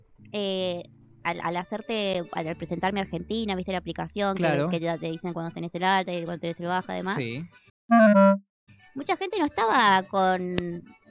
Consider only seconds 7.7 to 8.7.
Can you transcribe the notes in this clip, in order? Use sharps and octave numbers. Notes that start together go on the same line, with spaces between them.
A#3
A3
G#3
G3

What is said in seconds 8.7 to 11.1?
mucha gente no estaba con,